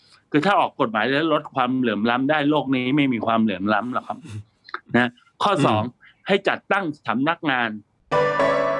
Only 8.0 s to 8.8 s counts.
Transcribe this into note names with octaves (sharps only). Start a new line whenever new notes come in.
G1 B4 D5
C#4 C#5 E5